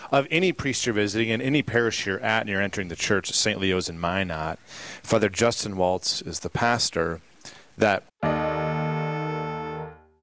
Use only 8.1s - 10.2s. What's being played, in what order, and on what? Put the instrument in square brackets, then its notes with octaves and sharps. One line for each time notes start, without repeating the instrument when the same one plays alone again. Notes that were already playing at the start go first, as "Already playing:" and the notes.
[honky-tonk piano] D#2 D5 D#5 [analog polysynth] D#3 [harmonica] A4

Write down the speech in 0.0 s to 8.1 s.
of any priest you're visiting in any parish you're at and you're entering the church, St. Leo's in Minot, Father Justin Waltz is the pastor that